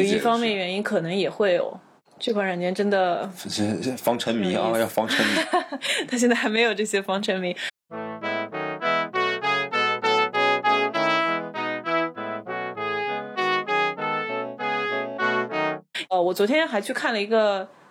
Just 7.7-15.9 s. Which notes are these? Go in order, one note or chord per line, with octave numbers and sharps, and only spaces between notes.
A2 E3 A3
A2 G#3 B3 E4
D#3 F#3 A3 C#4 D#4
E3 G#3 B3 E4
B2 F#3 A3 F#4
C#3 F#3 A3 G#4
B2 G#3 B3 A4
A2 F#3 B3 A4
B2 F#3 C#4 G#4
B2 A3 C#4 G#4
D#3 A3 C#4 E4
E3 G#3 B3
B2 G#3 B3 D#4
E3 B3 E4
A2 G#3 B3 E4
B2 F#3 A3 C#4 F#4
A2 E3 A3 G#4
C#3 G#3 B3
D#3 G#3 B3 F#4
D#3 F#3 C#4 G#4
D#3 G#3 B3 A4
B2 A3 C#4
C#3 G#3 B3 G#4
B2 A3 C#4
B2 A3 C#4 F#4
D#3 F#3 A3 C#4 D#4